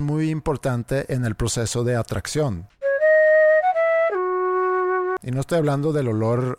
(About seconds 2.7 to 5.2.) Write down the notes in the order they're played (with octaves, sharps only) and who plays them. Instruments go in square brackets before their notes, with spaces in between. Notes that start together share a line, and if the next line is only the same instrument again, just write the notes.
[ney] C#5
D#5
F#5
E5
G#4
F#4